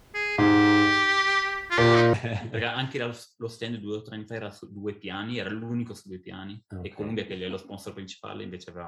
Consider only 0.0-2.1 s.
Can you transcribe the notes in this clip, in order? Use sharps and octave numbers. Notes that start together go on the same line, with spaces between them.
G#4
G#2 G4
F4
A#2 G4
D#4